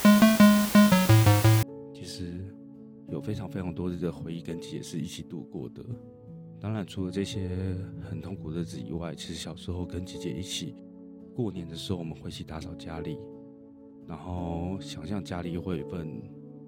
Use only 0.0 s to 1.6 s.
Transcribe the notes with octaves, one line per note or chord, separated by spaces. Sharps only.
G#3
A3
G#3
G#3
F#3
A2
G#2
A2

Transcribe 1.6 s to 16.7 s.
其实。有非常非常多日的回忆跟姐姐是一起度过的。当然，除了这些很痛苦的日子以外，其实小时候跟姐姐一起过年的时候，我们会一起打扫家里，然后想象家里会有一份